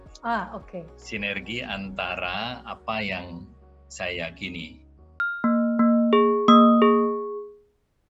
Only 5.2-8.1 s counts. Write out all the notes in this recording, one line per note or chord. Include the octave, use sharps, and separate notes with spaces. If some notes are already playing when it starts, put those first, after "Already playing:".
Already playing: F6
A#3
A#3
G#4
A#3 D#6
G#4